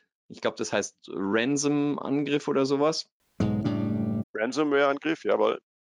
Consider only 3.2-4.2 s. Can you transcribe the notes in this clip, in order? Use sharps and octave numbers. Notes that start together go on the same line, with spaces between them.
B1 G#2 G#3
F#1 A2 G3 D4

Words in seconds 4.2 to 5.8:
Ransomware-Angriff, jawohl.